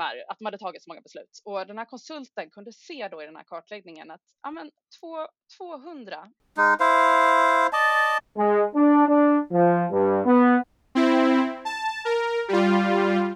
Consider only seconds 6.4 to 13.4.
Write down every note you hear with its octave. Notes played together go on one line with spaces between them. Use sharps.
G#3 D#4
E4 C5 F5
D5 D#5 A5
G#3
D4
D4
F3
G2
B3
C4 E4
A5
A#4
G3 F4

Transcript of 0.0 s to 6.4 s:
här, att de hade tagit så många beslut. Och den här konsulten kunde se då i den här kartläggningen att ja, men, två, 200